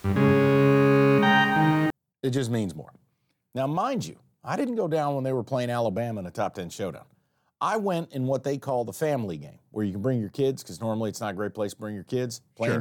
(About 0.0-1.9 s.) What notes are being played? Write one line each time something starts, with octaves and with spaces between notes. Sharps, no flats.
G2
C#3 G#3
G5 A#5
D#3